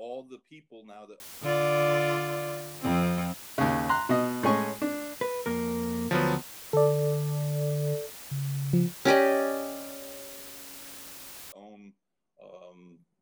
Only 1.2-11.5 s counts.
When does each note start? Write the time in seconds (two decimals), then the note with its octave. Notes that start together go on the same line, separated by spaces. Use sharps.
1.42 D3 F4 D5
2.81 F2 C4
3.58 D#2 C#3
3.89 A#5 C6 F#6
4.09 B2 D#5
4.43 A2 G#3 C#4 G#5 C#6
4.82 D4
5.21 B4
5.46 F2 A#3 A#4
6.11 D2 F3 F#3 B3
6.73 D3 A4 D5
8.31 C#3
8.73 F3
9.05 C#4 G4 D5 D#5